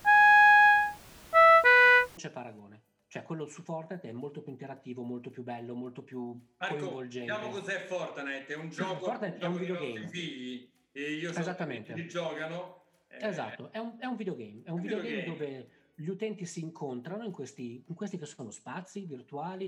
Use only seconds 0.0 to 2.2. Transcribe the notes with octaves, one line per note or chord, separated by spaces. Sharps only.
G#5
E5
B4